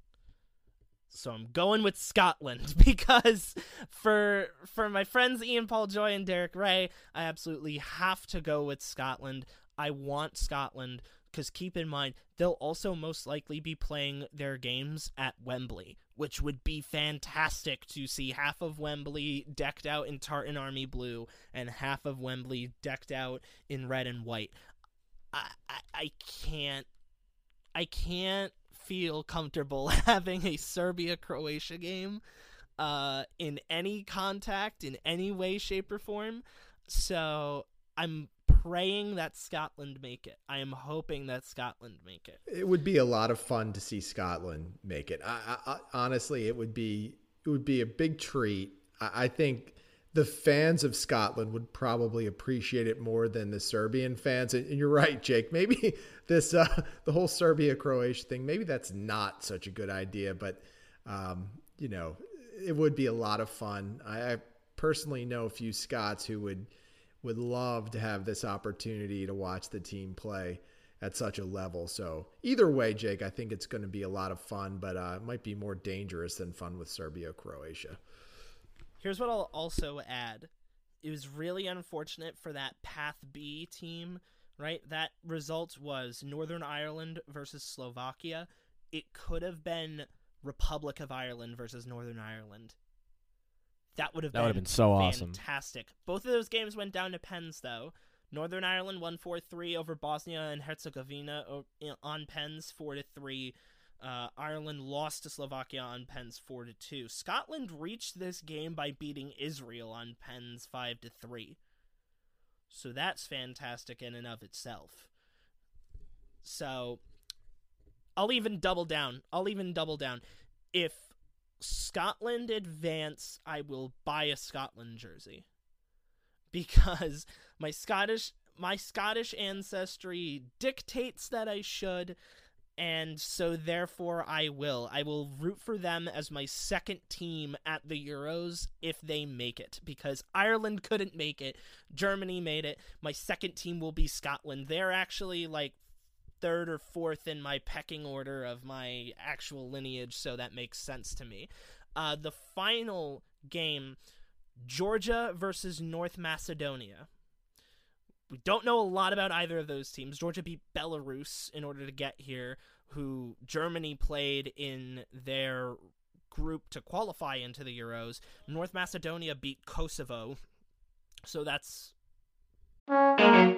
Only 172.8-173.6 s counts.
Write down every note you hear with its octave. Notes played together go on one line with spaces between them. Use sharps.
C#4
G#3 A#3
F#3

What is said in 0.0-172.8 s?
So I'm going with Scotland because for for my friends Ian Paul Joy and Derek Rae, I absolutely have to go with Scotland. I want Scotland because keep in mind they'll also most likely be playing their games at Wembley, which would be fantastic to see half of Wembley decked out in tartan army blue and half of Wembley decked out in red and white. I I, I can't I can't feel comfortable having a Serbia Croatia game uh, in any contact, in any way, shape, or form. So I'm praying that Scotland make it. I am hoping that Scotland make it. It would be a lot of fun to see Scotland make it. I, I, honestly, it would be it would be a big treat. I, I think the fans of Scotland would probably appreciate it more than the Serbian fans. And you're right, Jake. Maybe this uh, the whole Serbia Croatia thing. Maybe that's not such a good idea, but um, you know, it would be a lot of fun. I, I personally know a few Scots who would would love to have this opportunity to watch the team play at such a level. So either way, Jake, I think it's going to be a lot of fun, but uh, it might be more dangerous than fun with Serbia Croatia. Here's what I'll also add. It was really unfortunate for that Path B team, right? That result was Northern Ireland versus Slovakia. It could have been Republic of Ireland versus Northern Ireland. That would have that been, would have been so fantastic. awesome. Both of those games went down to pens though. Northern Ireland won 4-3 over Bosnia and Herzegovina on pens 4 to 3. Uh, Ireland lost to Slovakia on pens four to two. Scotland reached this game by beating Israel on pens five to three. So that's fantastic in and of itself. So I'll even double down. I'll even double down. If Scotland advance, I will buy a Scotland jersey because my Scottish my Scottish ancestry dictates that I should and so therefore I will. I will root for them as my second team at the Euros if they make it because Ireland couldn't make it. Germany made it. My second team will be Scotland. They're actually like third or fourth in my pecking order of my actual lineage, so that makes sense to me. Uh, the final game Georgia versus North Macedonia. We don't know a lot about either of those teams. Georgia beat Belarus in order to get here, who Germany played in their group to qualify into the Euros. North Macedonia beat Kosovo. So that's